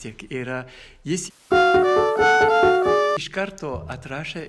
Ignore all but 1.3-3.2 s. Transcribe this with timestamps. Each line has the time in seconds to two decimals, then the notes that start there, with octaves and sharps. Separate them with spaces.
1.52 F#4 F5
1.74 F#4
1.86 D5
1.96 A4
2.19 A4 F#5
2.41 A4
2.51 F5
2.63 F#4
2.85 G#4 D5